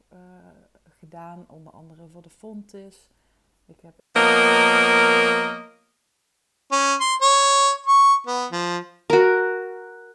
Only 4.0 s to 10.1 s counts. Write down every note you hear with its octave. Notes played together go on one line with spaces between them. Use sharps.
F3 A#3 B3 A#4 C#5 D#5
C#4
C6
C#5
C#6
B3
F3
F#4 A#4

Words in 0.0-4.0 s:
uh, gedaan, onder andere voor de Fontis. Ik heb